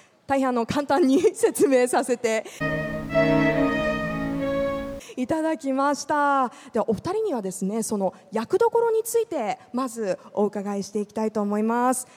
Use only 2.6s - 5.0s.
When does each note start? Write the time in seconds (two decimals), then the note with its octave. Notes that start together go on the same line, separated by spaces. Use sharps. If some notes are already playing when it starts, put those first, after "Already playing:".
Already playing: D#3 A3 C#4 D#5
3.12 D#3 A3 C#4 E5
3.55 D#5
3.97 E3 A3 C#4
4.40 C#5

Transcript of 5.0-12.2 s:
いただきました。ではお二人にはですねその役どころについてまずお伺いしていきたいと思います。